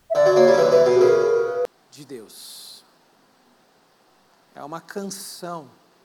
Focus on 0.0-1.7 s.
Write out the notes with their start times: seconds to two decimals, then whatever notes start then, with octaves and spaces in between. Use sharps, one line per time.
0.10 E5
0.15 D3 D5
0.26 F#3
0.36 A#3 C#5
0.47 G3
0.54 D3
0.58 E3 B4
0.72 E3
0.86 B2
0.95 G4
1.01 C#3 A#4
1.22 A#4
1.44 B4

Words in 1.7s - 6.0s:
de Deus. É uma canção